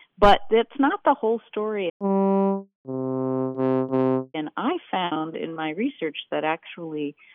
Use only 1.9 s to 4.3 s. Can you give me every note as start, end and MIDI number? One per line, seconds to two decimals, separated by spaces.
2.02 2.56 55
2.88 3.50 48
3.57 3.82 48
3.91 4.17 48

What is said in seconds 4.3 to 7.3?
And I found in my research that actually